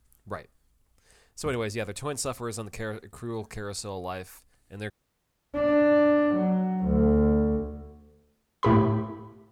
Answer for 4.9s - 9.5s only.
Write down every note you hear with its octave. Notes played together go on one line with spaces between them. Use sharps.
D4
F#3
D2
A2 G4 B5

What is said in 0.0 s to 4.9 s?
Right. So, anyways, yeah, they're twin sufferers on the car- cruel carousel of life, and they're